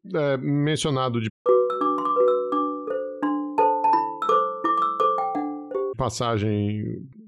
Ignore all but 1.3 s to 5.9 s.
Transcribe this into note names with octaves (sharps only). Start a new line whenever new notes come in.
F#4 B4 D6
E6
D4 D6
C6
D6
F#4 B4
E6
D4 D6
A4 C5
D4 C6
A4 C5 A5
A5
E4 B5
E6
A4 C5 D6
E4 D6
D6
E6
A4 C5 D6
G5
D4 F#5
G4 C5